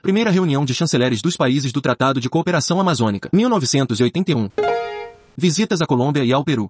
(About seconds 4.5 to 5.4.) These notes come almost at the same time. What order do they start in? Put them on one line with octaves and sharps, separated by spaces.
G#4 F5 A#4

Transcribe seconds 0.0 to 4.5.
Primeira reunião de chanceleres dos países do Tratado de Cooperação Amazônica. 1981.